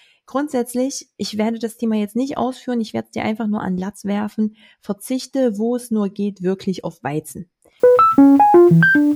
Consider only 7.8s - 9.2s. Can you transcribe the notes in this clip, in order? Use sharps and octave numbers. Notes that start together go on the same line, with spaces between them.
B4
E6
C#4
G#5
F4
E3
G6
D4